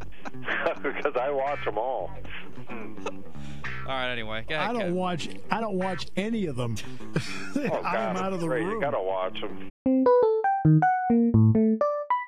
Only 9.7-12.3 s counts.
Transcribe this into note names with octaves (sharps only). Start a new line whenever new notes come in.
C4
B4
A4
G5
D#3
F#5
A#3
A2
A3
D5
B5